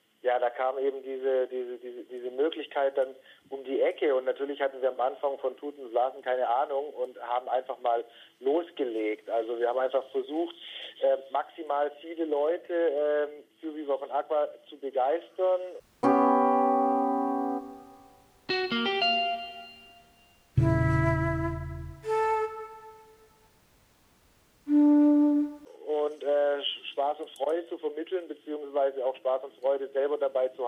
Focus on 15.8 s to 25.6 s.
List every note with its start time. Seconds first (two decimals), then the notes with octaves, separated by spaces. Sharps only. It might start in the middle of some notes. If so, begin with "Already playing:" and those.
16.03 B3 C#4 G4
18.50 F#4
18.72 A#3
18.86 G4
19.02 F5
20.57 E1 A#2 C#3 E4
22.04 A4
24.68 D4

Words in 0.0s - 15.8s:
ja, da kam eben diese, diese, diese, diese Möglichkeit dann um die Ecke und natürlich hatten wir am Anfang von Tuten und Blasen keine Ahnung und haben einfach mal losgelegt. Also wir haben einfach versucht, äh, maximal viele Leute äh, für Viva von Aqua zu begeistern